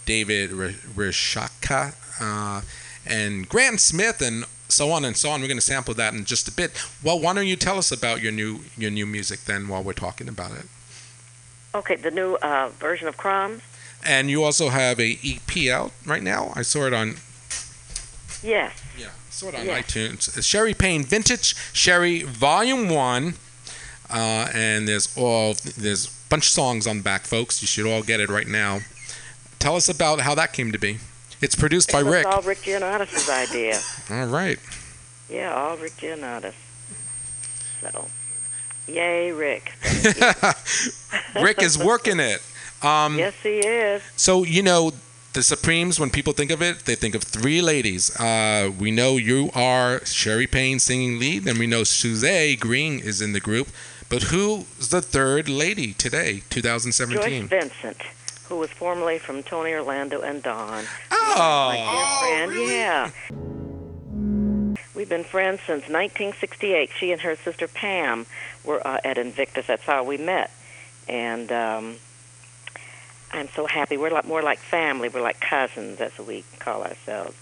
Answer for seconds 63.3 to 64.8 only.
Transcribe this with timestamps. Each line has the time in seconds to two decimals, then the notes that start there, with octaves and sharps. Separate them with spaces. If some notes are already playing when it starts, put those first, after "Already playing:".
Already playing: F1 E2 C#3 E3 A3
64.06 C#2 B2 G#3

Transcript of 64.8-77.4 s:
We've been friends since 1968. She and her sister Pam were uh, at Invictus. That's how we met. And um, I'm so happy. We're like more like family. We're like cousins. That's what we call ourselves.